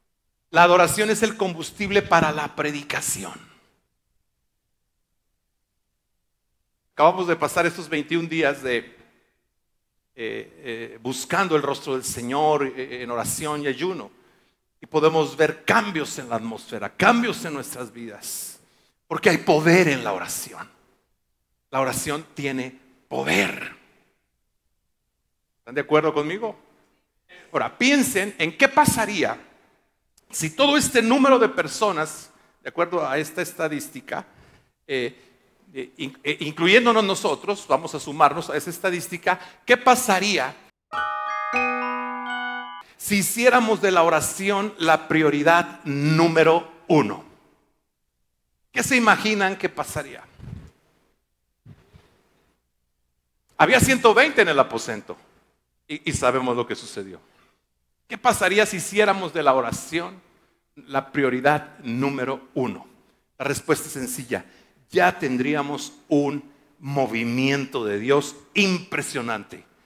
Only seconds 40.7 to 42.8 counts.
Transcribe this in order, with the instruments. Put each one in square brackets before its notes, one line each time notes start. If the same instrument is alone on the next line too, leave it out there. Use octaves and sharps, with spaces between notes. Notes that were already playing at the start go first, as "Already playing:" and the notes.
[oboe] D#5 [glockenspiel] G#5 D6 G7 [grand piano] E6 F#6
[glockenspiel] D6 G#6 C7
[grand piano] B3 G5 D#7 [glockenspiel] F#6 C7 C#7
[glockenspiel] B5
[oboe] F#5 [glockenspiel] F#7 G7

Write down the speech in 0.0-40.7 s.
La adoración es el combustible para la predicación. Acabamos de pasar estos 21 días de eh, eh, buscando el rostro del Señor eh, en oración y ayuno. Y podemos ver cambios en la atmósfera, cambios en nuestras vidas. Porque hay poder en la oración. La oración tiene poder. ¿Están de acuerdo conmigo? Ahora, piensen en qué pasaría si todo este número de personas, de acuerdo a esta estadística, eh, eh, eh, incluyéndonos nosotros, vamos a sumarnos a esa estadística, ¿qué pasaría